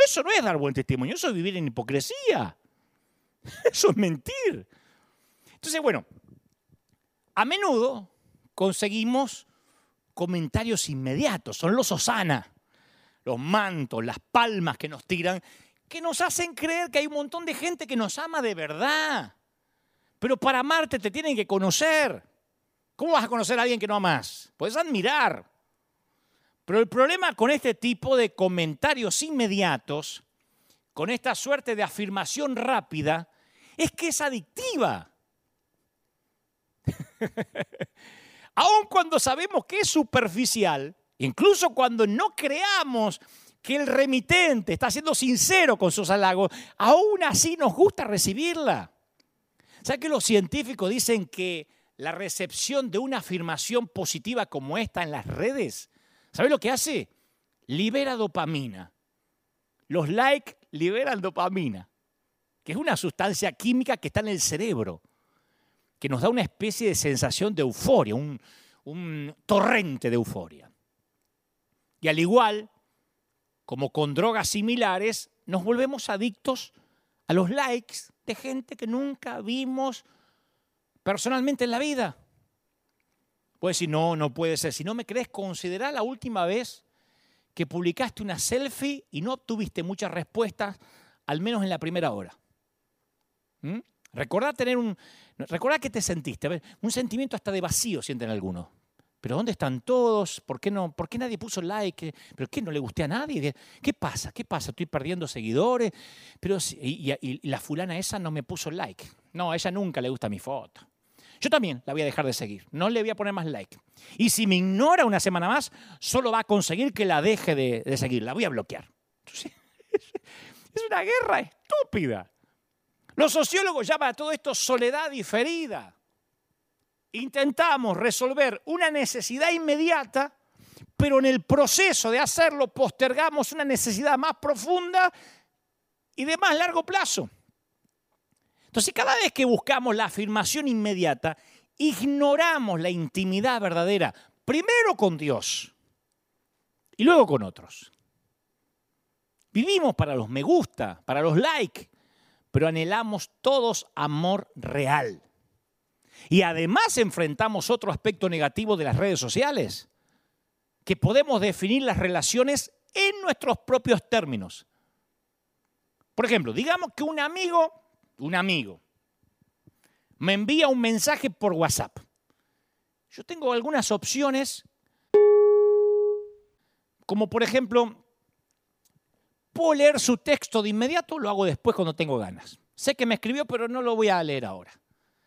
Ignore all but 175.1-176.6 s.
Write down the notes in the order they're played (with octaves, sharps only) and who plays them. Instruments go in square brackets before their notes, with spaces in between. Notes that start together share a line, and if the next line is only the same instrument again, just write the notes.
[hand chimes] G#4